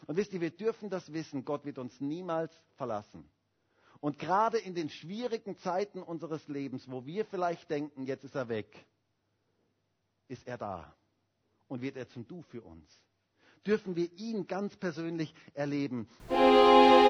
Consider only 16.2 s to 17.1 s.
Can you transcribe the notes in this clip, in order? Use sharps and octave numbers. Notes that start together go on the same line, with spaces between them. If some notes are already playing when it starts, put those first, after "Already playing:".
C4 F4 G#4 C5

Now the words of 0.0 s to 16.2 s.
Und wisst ihr, wir dürfen das wissen, Gott wird uns niemals verlassen. Und gerade in den schwierigen Zeiten unseres Lebens, wo wir vielleicht denken, jetzt ist er weg, ist er da und wird er zum Du für uns. Dürfen wir ihn ganz persönlich erleben.